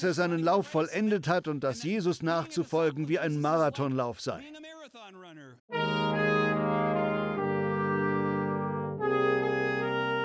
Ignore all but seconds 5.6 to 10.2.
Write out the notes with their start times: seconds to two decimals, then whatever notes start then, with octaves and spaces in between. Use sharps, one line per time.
5.71 D#2 D#3 G#3 A#4
6.12 G#4
6.53 A#3
6.94 F4
7.35 G2 D3 G3 A#3 G4
8.99 C2 C3 G3 A#3 G#4
9.39 G#4
9.81 A#4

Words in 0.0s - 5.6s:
er seinen Lauf vollendet hat und dass Jesus nachzufolgen wie ein Marathonlauf sei.